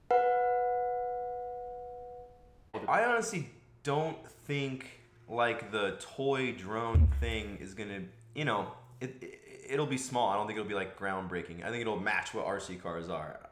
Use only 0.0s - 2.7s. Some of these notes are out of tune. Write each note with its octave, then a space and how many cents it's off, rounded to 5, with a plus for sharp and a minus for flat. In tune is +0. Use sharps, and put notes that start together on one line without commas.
B4 +0 F#5 -25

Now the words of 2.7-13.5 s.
I, I honestly don't think like the toy drone thing is gonna, you know, it, it it'll be small. I don't think it'll be like groundbreaking. I think it'll match what RC cars are.